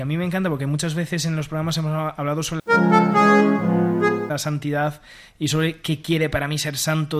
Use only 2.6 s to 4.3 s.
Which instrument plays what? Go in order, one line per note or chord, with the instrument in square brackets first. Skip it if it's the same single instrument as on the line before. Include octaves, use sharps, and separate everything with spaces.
[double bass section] C#3 F3 G#3 [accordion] A#4
[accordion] A4
[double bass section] E3 G#3 C#4 [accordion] G#4
[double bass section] A2 F3 G#3 B3
[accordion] G#4